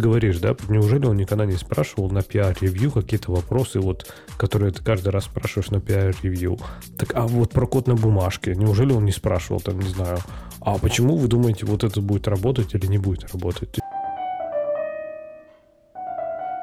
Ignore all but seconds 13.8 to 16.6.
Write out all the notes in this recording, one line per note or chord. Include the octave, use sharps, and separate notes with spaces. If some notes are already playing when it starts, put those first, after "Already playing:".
Already playing: G5
G5
G5
F#5
E5
D5
D5
D#5
F#5
F5
E5
F5
F#5
F5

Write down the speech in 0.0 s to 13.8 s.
говоришь, да, неужели он никогда не спрашивал на PR-ревью какие-то вопросы, вот, которые ты каждый раз спрашиваешь на PR-ревью? Так, а вот про код на бумажке, Неужели он не спрашивал, там, не знаю, а почему вы думаете, вот это будет работать или не будет работать? То